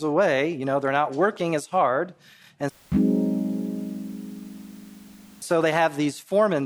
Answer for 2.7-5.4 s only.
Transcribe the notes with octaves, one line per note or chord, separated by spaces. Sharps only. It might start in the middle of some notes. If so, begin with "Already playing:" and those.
F#3 G#3 C4 D#4